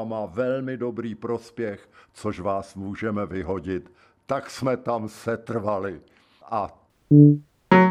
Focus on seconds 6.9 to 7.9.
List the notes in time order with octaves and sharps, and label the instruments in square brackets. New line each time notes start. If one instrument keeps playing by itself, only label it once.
[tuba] D3
[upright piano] F#3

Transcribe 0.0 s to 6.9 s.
má velmi dobrý prospěch, což vás můžeme vyhodit, tak jsme tam setrvali. A